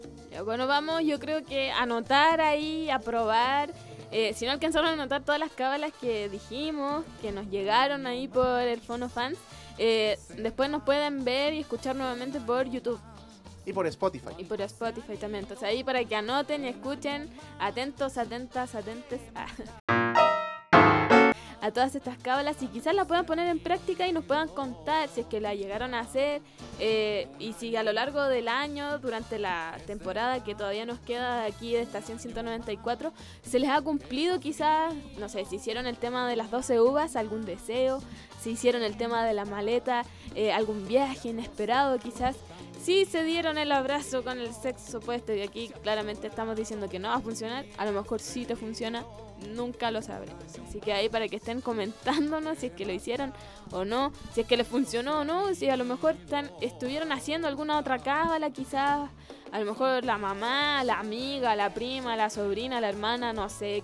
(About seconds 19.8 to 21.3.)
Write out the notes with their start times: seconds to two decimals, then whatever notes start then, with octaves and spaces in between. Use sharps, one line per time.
19.89 A#2
20.15 D#5 E5 A#5
20.73 D#2 G#2 D#3 F4 A4 E5
21.10 A#3 C#4 F#4 A4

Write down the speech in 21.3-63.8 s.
a todas estas cábalas y quizás las puedan poner en práctica y nos puedan contar si es que la llegaron a hacer eh, y si a lo largo del año, durante la temporada que todavía nos queda aquí de Estación 194, se les ha cumplido quizás, no sé, si hicieron el tema de las 12 uvas, algún deseo, si hicieron el tema de la maleta, eh, algún viaje inesperado quizás si se dieron el abrazo con el sexo opuesto y aquí claramente estamos diciendo que no va a funcionar, a lo mejor sí te funciona, nunca lo sabremos. Así que ahí para que estén comentándonos si es que lo hicieron o no, si es que les funcionó o no, si a lo mejor están, estuvieron haciendo alguna otra cábala quizás, a lo mejor la mamá, la amiga, la prima, la sobrina, la hermana, no sé